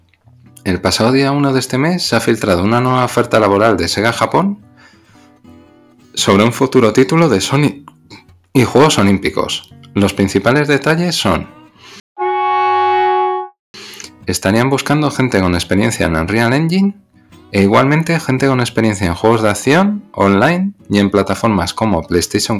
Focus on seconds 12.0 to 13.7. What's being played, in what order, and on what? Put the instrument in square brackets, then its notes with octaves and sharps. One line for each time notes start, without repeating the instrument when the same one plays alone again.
[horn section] F#4 [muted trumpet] G#5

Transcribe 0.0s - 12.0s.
El pasado día 1 de este mes se ha filtrado una nueva oferta laboral de Sega Japón sobre un futuro título de Sony y Juegos Olímpicos. Los principales detalles son,